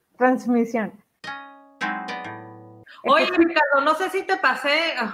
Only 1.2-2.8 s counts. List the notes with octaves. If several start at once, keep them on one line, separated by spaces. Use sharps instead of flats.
C#4 D#5
F#3 G#3 C4 D#4 E4
B3 D5 D#5
A2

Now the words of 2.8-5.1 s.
Oye, Ricardo, no sé si te pasé,